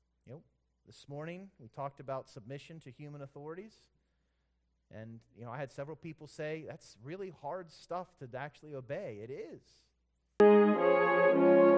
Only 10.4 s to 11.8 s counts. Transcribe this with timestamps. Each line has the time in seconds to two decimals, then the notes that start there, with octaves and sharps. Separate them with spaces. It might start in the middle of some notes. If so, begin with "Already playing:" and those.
Already playing: G#3 D#4 G#4 D#5
10.76 F3 C#4 G#4 C#5
11.33 F3 G#3 C#4 F4 C#5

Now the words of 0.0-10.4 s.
This morning we talked about submission to human authorities. And, you know, I had several people say, that's really hard stuff to actually obey. It is.